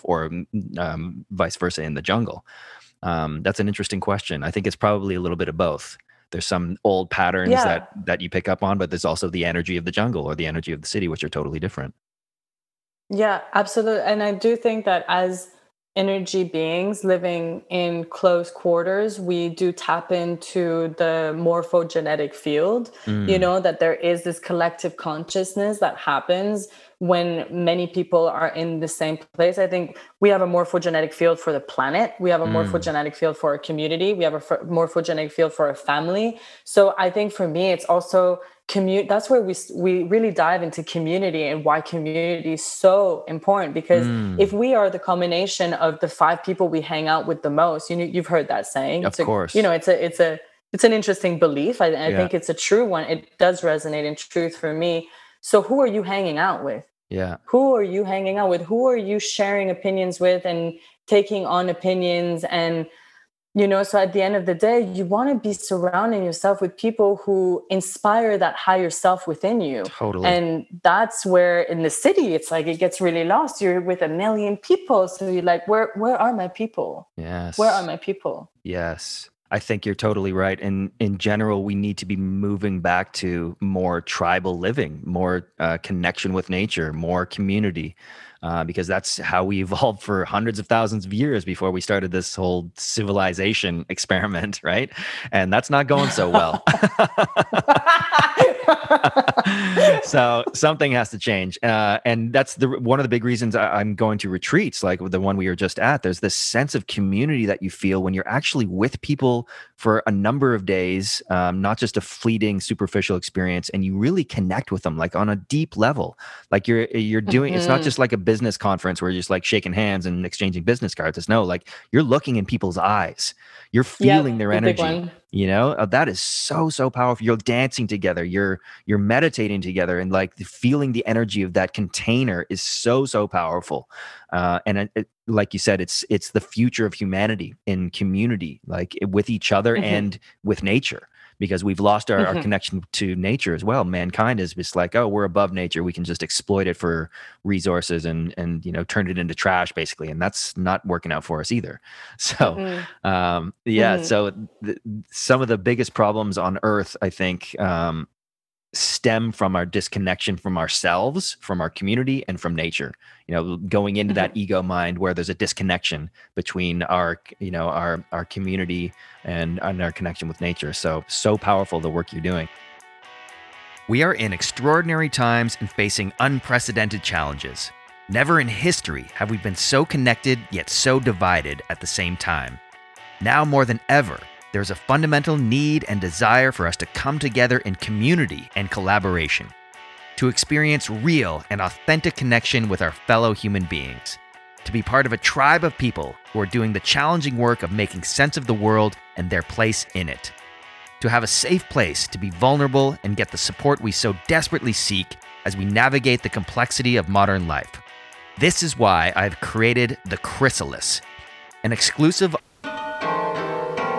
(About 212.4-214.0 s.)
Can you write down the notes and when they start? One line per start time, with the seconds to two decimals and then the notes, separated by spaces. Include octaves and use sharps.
212.64 D4 D#5
212.77 D#5
213.01 D#3 F3 G#3 A3 D#4 G5
213.35 D#3 E3 G4 A4
213.77 F3 G3 A3 B3 A#4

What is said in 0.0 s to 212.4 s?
or um, vice versa in the jungle? Um, that's an interesting question. I think it's probably a little bit of both. There's some old patterns yeah. that that you pick up on but there's also the energy of the jungle or the energy of the city which are totally different. Yeah absolutely and i do think that as energy beings living in close quarters, we do tap into the morphogenetic field. Mm. You know, that there is this collective consciousness that happens when many people are in the same place. I think we have a morphogenetic field for the planet, we have a mm. morphogenetic field for a community, we have a morphogenetic field for a family. So I think for me, it's also commute that's where we we really dive into community and why community is so important because mm. if we are the combination of the five people we hang out with the most you know you've heard that saying of it's a, course you know it's a it's a it's an interesting belief i, I yeah. think it's a true one it does resonate in truth for me so who are you hanging out with yeah. Who are you hanging out with? Who are you sharing opinions with and taking on opinions? And you know so at the end of the day you want to be surrounding yourself with people who inspire that higher self within you. Totally. And that's where in the city it's like it gets really lost. You're with a million people. So you're like where where are my people? Yes. Where are my people? Yes I think you're totally right. And in general, we need to be moving back to more tribal living, more uh, connection with nature, more community uh, because that's how we evolved for hundreds of thousands of years before we started this whole civilization experiment, right? And that's not going so well. so something has to change, uh, and that's the one of the big reasons I, am going to retreats, like the one we were just at. There's this sense of community that you feel when you're actually with people for a number of days, um, not just a fleeting, superficial experience, and you really connect with them, like on a deep level. Like you're you're doing. Mm-hmm. It's not mm-hmm. just like a business conference where you're just like shaking hands and exchanging business cards. It's no, like you're looking in people's eyes. You're feeling yep, their energy. You know, uh, that is so so powerful. You're dancing together. You're you're meditating together, and like feeling the energy of that container is so so powerful. Uh, and it, it, like you said, it's it's the future of humanity in community, like with each other mm-hmm. and with nature because we've lost our, mm-hmm. our connection to nature as well. Mankind is just like, oh, we're above nature. We can just exploit it for resources and and you know turn it into trash basically, and that's not working out for us either. So, mm-hmm. um, yeah. Mm-hmm. So th- some of the biggest problems on Earth, I think, um, stem from our disconnection from ourselves, from our community, and from nature. You know, going into mm-hmm. that ego mind where there's a disconnection between our, you know, our our community and, and our connection with nature. So so powerful the work you're doing. We are in extraordinary times and facing unprecedented challenges. Never in history have we been so connected yet so divided at the same time. Now more than ever, there's a fundamental need and desire for us to come together in community and collaboration, to experience real and authentic connection with our fellow human beings, to be part of a tribe of people who are doing the challenging work of making sense of the world and their place in it, to have a safe place to be vulnerable and get the support we so desperately seek as we navigate the complexity of modern life. This is why I've created The Chrysalis, an exclusive